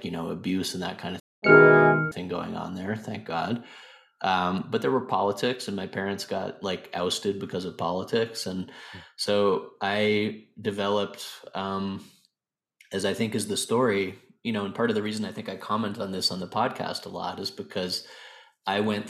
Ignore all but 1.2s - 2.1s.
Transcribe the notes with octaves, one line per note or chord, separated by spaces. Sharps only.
B2 D#3 E3 G#3 F6 C#7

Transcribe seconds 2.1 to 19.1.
thing going on there, thank God. Um, but there were politics, and my parents got like ousted because of politics. And so I developed, um, as I think is the story, you know, and part of the reason I think I comment on this on the podcast a lot is because I went